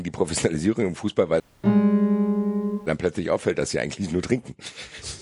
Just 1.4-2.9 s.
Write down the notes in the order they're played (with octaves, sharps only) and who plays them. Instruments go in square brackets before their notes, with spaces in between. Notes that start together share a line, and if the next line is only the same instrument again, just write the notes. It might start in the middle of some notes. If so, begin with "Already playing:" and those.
[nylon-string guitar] G3 G#3